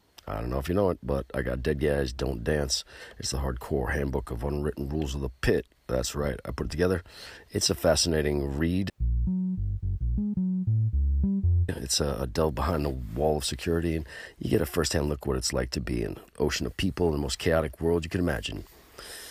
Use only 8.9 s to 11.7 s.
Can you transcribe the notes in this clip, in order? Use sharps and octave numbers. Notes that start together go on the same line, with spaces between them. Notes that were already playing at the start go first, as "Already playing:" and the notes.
A#1
F#3
G1
F#1
A#1
G#3
F#3
A2
C#2
G3
F2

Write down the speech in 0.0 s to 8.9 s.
I don't know if you know it, but I got Dead Guys Don't Dance. It's the hardcore handbook of unwritten rules of the pit. That's right. I put it together. It's a fascinating read.